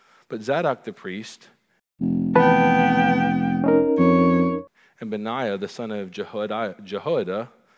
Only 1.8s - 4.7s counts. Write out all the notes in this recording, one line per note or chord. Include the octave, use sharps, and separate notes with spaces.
F1
E3 B3 B4 G5 A5
C#4 D#4 A#4
F2 C#5